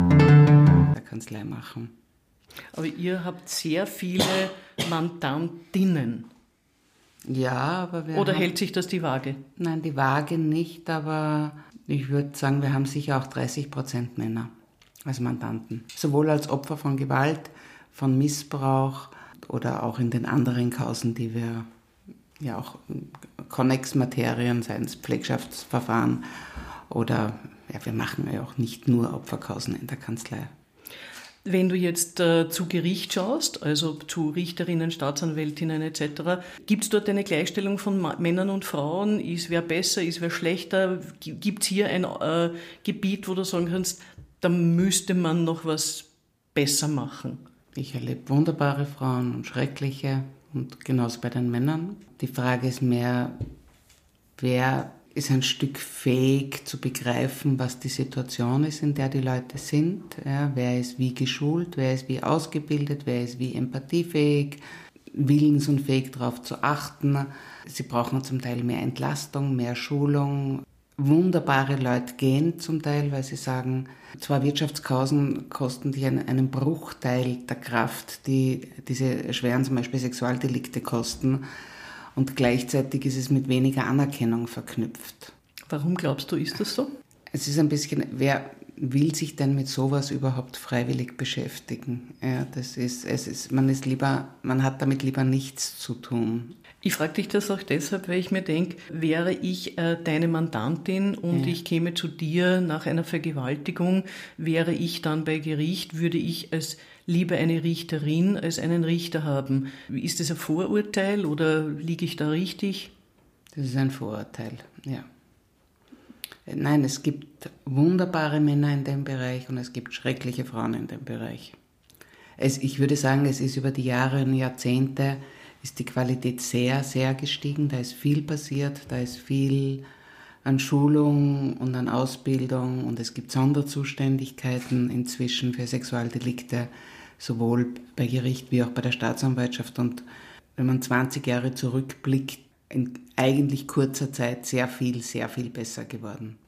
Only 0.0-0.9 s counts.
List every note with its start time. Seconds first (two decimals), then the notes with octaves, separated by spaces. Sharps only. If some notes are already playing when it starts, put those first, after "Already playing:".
Already playing: F2
0.10 D3
0.19 A4
0.28 D3
0.47 D3
0.66 F2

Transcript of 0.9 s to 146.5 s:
der Kanzlei machen. Aber ihr habt sehr viele Mandantinnen. Ja, aber wir Oder haben, hält sich das die Waage? Nein, die Waage nicht, aber ich würde sagen, wir haben sicher auch 30 Prozent Männer als Mandanten. Sowohl als Opfer von Gewalt, von Missbrauch oder auch in den anderen Kausen, die wir ja auch Connex-Materien, seien es Pflegschaftsverfahren oder ja, wir machen ja auch nicht nur Opferkausen in der Kanzlei. Wenn du jetzt äh, zu Gericht schaust, also zu Richterinnen, Staatsanwältinnen etc., gibt es dort eine Gleichstellung von Ma Männern und Frauen? Ist wer besser, ist wer schlechter? Gibt es hier ein äh, Gebiet, wo du sagen kannst, da müsste man noch was besser machen? Ich erlebe wunderbare Frauen und schreckliche und genauso bei den Männern. Die Frage ist mehr, wer ist ein Stück fähig zu begreifen, was die Situation ist, in der die Leute sind. Ja, wer ist wie geschult, wer ist wie ausgebildet, wer ist wie empathiefähig, willens und fähig darauf zu achten. Sie brauchen zum Teil mehr Entlastung, mehr Schulung. wunderbare Leute gehen zum Teil, weil sie sagen, zwar Wirtschaftskausen kosten dich einen, einen Bruchteil der Kraft, die diese schweren zum Beispiel Sexualdelikte kosten und gleichzeitig ist es mit weniger Anerkennung verknüpft. Warum glaubst du, ist das so? Es ist ein bisschen, wer will sich denn mit sowas überhaupt freiwillig beschäftigen? Ja, das ist, es ist, man ist lieber, man hat damit lieber nichts zu tun. Ich frage dich das auch deshalb, weil ich mir denke, wäre ich äh, deine Mandantin und ja. ich käme zu dir nach einer Vergewaltigung, wäre ich dann bei Gericht, würde ich als lieber eine Richterin als einen Richter haben. Ist das ein Vorurteil oder liege ich da richtig? Das ist ein Vorurteil, ja. Nein, es gibt wunderbare Männer in dem Bereich und es gibt schreckliche Frauen in dem Bereich. Es, ich würde sagen, es ist über die Jahre und Jahrzehnte ist die Qualität sehr, sehr gestiegen. Da ist viel passiert, da ist viel an Schulung und an Ausbildung und es gibt Sonderzuständigkeiten inzwischen für Sexualdelikte, sowohl bei Gericht wie auch bei der Staatsanwaltschaft. Und wenn man 20 Jahre zurückblickt, in eigentlich kurzer Zeit sehr viel, sehr viel besser geworden.